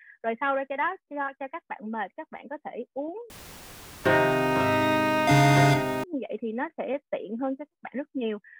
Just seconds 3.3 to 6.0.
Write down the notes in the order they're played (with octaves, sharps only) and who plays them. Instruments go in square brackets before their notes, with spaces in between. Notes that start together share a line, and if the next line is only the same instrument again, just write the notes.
[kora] C3 D#3 F3 [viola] D#4
[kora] G#2 E5
[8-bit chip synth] C#3 D4 F5
[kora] C3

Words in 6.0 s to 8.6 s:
như vậy thì nó sẽ tiện hơn cho các bạn rất nhiều.